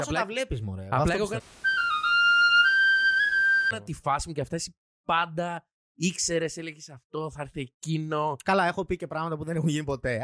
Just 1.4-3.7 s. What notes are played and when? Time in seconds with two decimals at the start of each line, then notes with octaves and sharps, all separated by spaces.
1.64 G6
1.77 F6
1.90 D#6
2.04 F6
2.64 G6
3.20 G#6
3.30 G6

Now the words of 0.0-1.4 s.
πόσο Απλά, τα βλέπεις, μωρέ. απλά Αυτό εγώ πιστεύω.